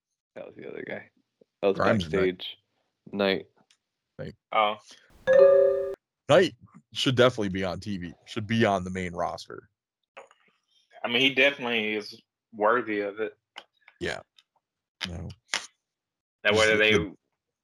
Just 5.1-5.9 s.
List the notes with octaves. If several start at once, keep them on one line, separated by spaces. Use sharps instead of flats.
C5
C#5
G4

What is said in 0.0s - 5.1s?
That was the other guy. That was Grimes is nice. backstage night. oh,